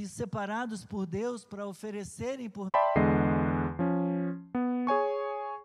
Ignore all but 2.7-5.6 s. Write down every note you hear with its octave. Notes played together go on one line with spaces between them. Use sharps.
D5 E5 G5 A5 B5 C6
E2 D3 G#3 D#5 C7
F3 C#4
B3
G#4 C#5 G#5 C#6